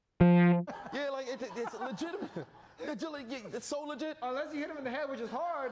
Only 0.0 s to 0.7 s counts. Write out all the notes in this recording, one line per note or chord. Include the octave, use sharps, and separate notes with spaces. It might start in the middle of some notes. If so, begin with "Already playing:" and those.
F3